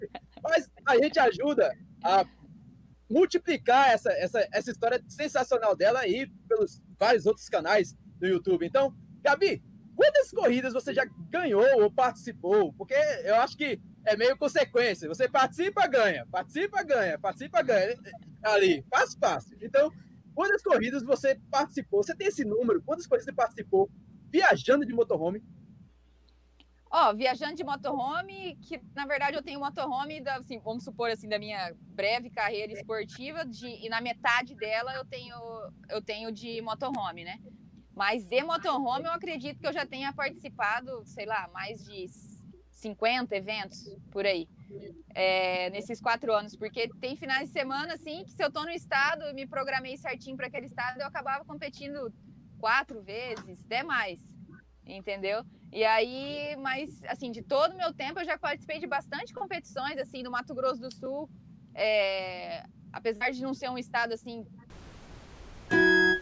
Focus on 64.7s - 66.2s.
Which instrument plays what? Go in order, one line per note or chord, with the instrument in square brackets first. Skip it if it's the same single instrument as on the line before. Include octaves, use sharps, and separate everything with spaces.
[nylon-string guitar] F#3 E4 [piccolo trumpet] G#6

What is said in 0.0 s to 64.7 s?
mas a gente ajuda a multiplicar essa, essa, essa história sensacional dela aí pelos vários outros canais do YouTube. Então, Gabi, Quantas corridas você já ganhou ou participou? Porque eu acho que é meio consequência. Você participa, ganha, participa, ganha, participa, ganha. Ali, fácil, fácil. Então, quantas corridas você participou? Você tem esse número? Quantas corridas você participou viajando de motorhome? Ó, oh, viajando de motorhome, que na verdade eu tenho motorhome, da, assim, vamos supor assim, da minha breve carreira esportiva, de, e na metade dela eu tenho, eu tenho de motorhome, né? Mas de motorhome, eu acredito que eu já tenha participado, sei lá, mais de 50 eventos por aí, é, nesses quatro anos. Porque tem finais de semana, assim, que se eu estou no estado, eu me programei certinho para aquele estado, eu acabava competindo quatro vezes, até mais, entendeu? E aí, mas, assim, de todo o meu tempo, eu já participei de bastante competições, assim, no Mato Grosso do Sul, é, apesar de não ser um estado, assim,